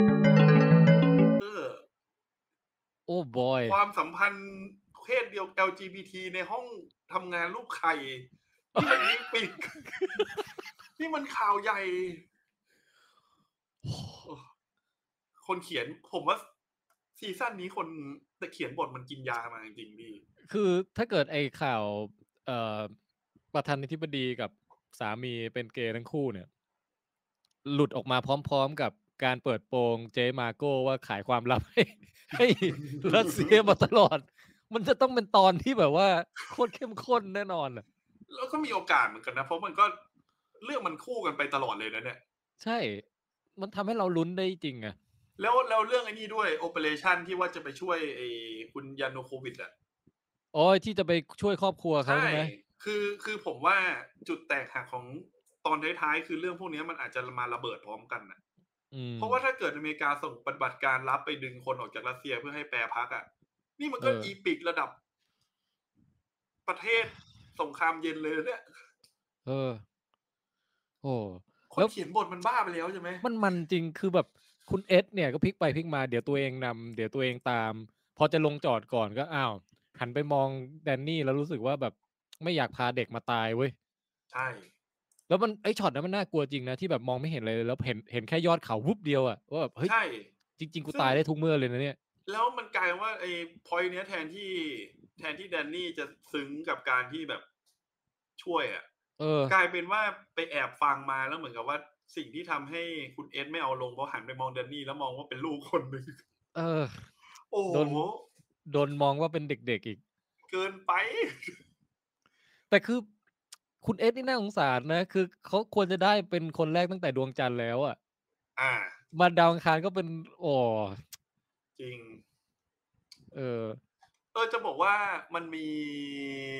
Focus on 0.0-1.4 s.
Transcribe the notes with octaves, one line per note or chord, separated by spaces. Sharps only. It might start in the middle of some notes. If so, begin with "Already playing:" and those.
Already playing: G#3 A4
D#3
D#3 C#5
C#4 B4
A4
A3
B4
E3
E3 C#5
C#4
A3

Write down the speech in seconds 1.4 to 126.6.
อโอ้บอย ความสัมพันธ์ เพศเดียว LGBT ในห้อง ทำงานรูปไข่ที่มันยิงปิดนี่มันข่าวใหญ่คนเขียนผมว่าซีซั่นนี้คนแต่เขียนบทมันกินยามาจริงๆพี่คือถ้าเกิดไอ้ข่าวเอ่อประธานาธิบดีกับสามีเป็นเกย์ทั้งคู่เนี่ยหลุดออกมาพร้อมๆกับการเปิดโปงเจมาโก้ว่าขายความลับให้ให้รัสเซียมาตลอดมันจะต้องเป็นตอนที่แบบว่าโคตรเข้มข้นแน่นอนอะแล้วก็มีโอกาสเหมือนกันนะ เพราะมันก็เรื่องมันคู่กันไปตลอดเลยนะเนี่ยใช่มันทำให้เราลุ้นได้จริงอะแล้วแล้วเรื่องไอ้นี่ด้วยโอเปอเรชันที่ว่าจะไปช่วยไอ้คุณยานูโควิดอะโอ้ยที่จะไปช่วยครอบครัวเขาใช่ไหมคือคือผมว่าจุดแตกหักของตอนท้ายๆ คือเรื่องพวกนี้มันอาจจะมาระเบิดพร้อมกันนะอืมเพราะว่าถ้าเกิดอเมริกาส่งปฏิบัติการรับไปดึงคนออกจากรัสเซียเพื่อให้แปรพักอะนี่มันก็เอออีอีปิกระดับประเทศสงครามเย็นเลยเนี่ยเออโอ้คแล้นวเขียนบทมันบ้าไปแล้วใช่ไหมมันมันจริงคือแบบคุณเอสเนี่ยก็พลิกไปพลิกมาเดี๋ยวตัวเองนำเดี๋ยวตัวเองตามพอจะลงจอดก่อนก็อ้าวหันไปมองแดนนี่แล้วรู้สึกว่าแบบไม่อยากพาเด็กมาตายเว้ยใช่แล้วมันไอช็อตนั้นมันน่ากลัวจริงนะที่แบบมองไม่เห็นเลยแล้วเห็นเห็นแค่ยอดเขาวุบเดียวอะว่าแบบเฮ้ยใช่จริง ๆ กูซึ่งตายได้ทุกเมื่อเลยนะเนี่ยแล้วมันกลายเป็นว่าไอ้พอยเนี้ยแทนที่แทนที่แดนนี่จะซึ้งกับการที่แบบช่วยอะเออกลายเป็นว่าไปแอบฟังมาแล้วเหมือนกับว่าสิ่งที่ทำให้คุณเอสไม่เอาลงเพราะหันไปมองแดนนี่แล้วมองว่าเป็นลูกคนหนึ่งเออโอ้โหโดนโดนมองว่าเป็นเด็กๆอีกเกินไปแต่คือคุณเอสนี่น่าสงสารนะ คือเขาควรจะได้เป็นคนแรกตั้งแต่ดวงจันทร์แล้วอะอ่ามาดาวอังคารก็เป็นโอ้จริงเออเออจะบอกว่ามันมี